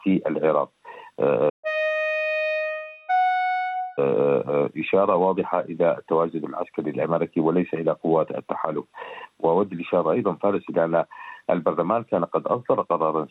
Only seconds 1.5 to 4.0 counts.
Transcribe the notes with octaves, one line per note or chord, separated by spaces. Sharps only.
D#5
F#5